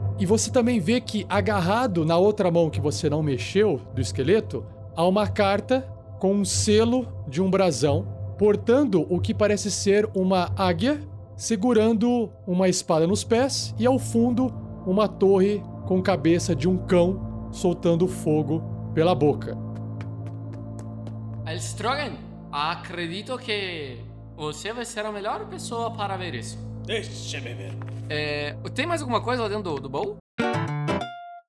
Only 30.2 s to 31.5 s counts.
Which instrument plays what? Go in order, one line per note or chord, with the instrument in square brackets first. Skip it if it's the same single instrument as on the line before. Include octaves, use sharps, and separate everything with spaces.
[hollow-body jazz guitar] A#3 D4 F#4
A2 D3 E3 A3
D3
F2 C3 G3 G#3 E4
F5